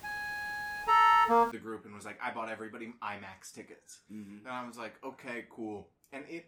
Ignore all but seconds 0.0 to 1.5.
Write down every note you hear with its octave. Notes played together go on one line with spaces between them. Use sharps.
G#5
A4 A#5
A#3